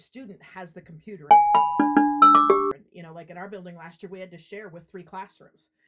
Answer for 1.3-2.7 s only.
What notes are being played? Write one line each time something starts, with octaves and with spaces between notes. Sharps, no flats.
G#5
B5
D4
D4
E6
D6
G4